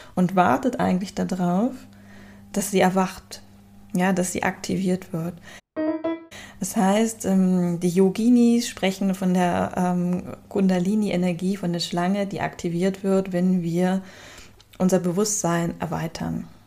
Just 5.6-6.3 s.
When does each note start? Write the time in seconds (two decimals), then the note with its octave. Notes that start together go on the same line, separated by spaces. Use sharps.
5.76 D#4
5.87 E4
6.04 E4